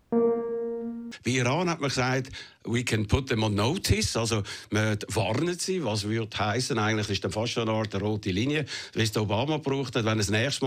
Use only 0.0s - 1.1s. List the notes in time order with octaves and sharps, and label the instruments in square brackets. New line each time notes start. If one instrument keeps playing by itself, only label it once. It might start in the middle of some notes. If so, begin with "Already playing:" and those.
[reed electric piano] A#3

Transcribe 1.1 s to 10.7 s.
Bei Iran hat man gesagt, we can put them on notice, also man warnet sie, was würde heißen eigentlich, ist dann fast schon eine Art rote Linie, wie es Obama gebraucht hat, wenn das nächste